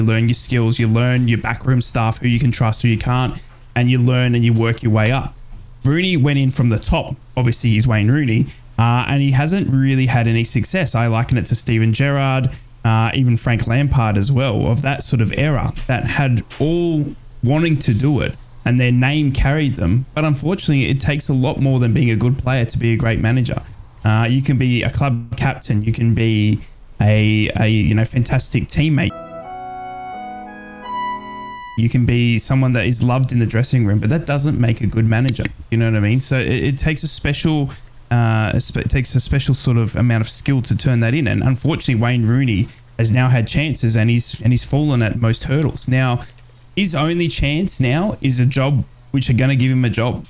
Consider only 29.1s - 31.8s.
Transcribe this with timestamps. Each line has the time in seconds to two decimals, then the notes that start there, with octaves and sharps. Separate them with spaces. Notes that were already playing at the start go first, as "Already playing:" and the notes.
Already playing: G#2 E3 B3 E5
29.41 B2 F#3 C#4 F#5
30.12 D#3 G#3 B3
30.47 G#5
30.83 B2 G#3 C#4 B5
31.18 B5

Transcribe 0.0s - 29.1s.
learn your skills, you learn your backroom staff, who you can trust, who you can't, and you learn and you work your way up. Rooney went in from the top. Obviously, he's Wayne Rooney, uh, and he hasn't really had any success. I liken it to Steven Gerrard, uh, even Frank Lampard as well, of that sort of era that had all wanting to do it, and their name carried them. But unfortunately, it takes a lot more than being a good player to be a great manager. Uh, you can be a club captain. You can be a, a you know fantastic teammate.